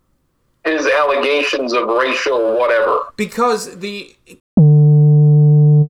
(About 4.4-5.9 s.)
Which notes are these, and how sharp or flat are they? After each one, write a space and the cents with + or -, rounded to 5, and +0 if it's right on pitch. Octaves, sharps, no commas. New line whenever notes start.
D3 +25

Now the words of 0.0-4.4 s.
his allegations of racial whatever? because the